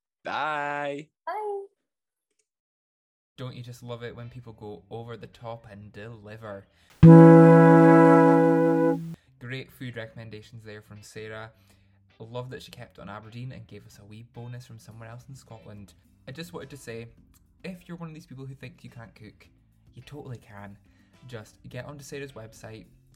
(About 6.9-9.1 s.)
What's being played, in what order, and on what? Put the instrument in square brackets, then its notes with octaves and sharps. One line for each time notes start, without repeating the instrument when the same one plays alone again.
[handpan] E3 [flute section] C#4 E4 B4